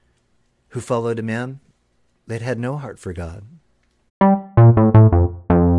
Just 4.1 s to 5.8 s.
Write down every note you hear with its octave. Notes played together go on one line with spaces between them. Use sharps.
G3
A#2
A2
A2
F2
F2